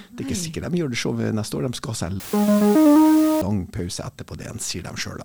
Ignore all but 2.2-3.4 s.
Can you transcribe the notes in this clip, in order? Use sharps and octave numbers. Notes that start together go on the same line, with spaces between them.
G#3
G#3
G#3
D#4
D4
D#4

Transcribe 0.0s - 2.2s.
Det er ikke sikkert de gjør det showet neste år, de skal ha seg en